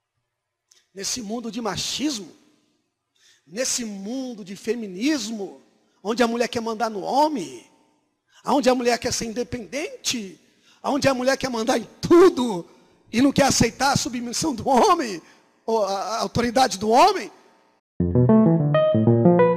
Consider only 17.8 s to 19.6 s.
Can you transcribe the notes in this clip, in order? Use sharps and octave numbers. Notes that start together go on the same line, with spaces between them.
F2
B2
A3
E3
D3
D#5
A2
A#2
F3
B4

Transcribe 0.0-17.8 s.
Nesse mundo de machismo, nesse mundo de feminismo, onde a mulher quer mandar no homem, onde a mulher quer ser independente, onde a mulher quer mandar em tudo e não quer aceitar a submissão do homem, ou a autoridade do homem,